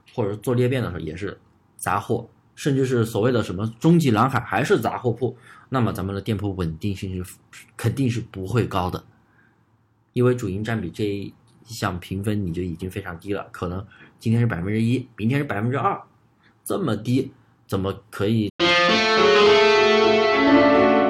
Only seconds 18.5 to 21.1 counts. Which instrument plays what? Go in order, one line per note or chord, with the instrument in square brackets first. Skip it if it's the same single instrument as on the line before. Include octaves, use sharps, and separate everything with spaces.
[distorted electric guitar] F3 [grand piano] F4
[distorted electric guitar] A3 [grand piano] A4
[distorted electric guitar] F#3 [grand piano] G#4
[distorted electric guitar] G#3
[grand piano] G#4
[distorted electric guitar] A3 [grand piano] A4
[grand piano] F#4
F4
C#4
D4
F4
F#4